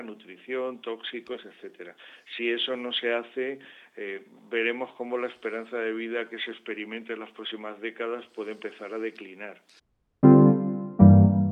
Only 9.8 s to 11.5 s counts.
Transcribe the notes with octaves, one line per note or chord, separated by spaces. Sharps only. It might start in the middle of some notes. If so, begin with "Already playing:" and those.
D3 G3 C4 F4
G2 E3 G3 A#3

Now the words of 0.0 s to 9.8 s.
nutrición, tóxicos, etcétera. Si eso no se hace, eh, veremos cómo la esperanza de vida que se experimente en las próximas décadas puede empezar a declinar.